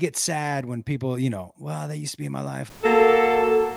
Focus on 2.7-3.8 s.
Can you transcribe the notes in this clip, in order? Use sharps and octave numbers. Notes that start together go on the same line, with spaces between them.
A#3 F#4 A4